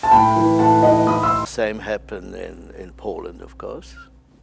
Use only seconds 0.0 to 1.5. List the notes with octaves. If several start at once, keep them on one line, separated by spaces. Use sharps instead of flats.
A5
A2 G5 B5
E3
A2 F#5 A5
E3 D#5 F#5
A2 B5 D#6
C6 E6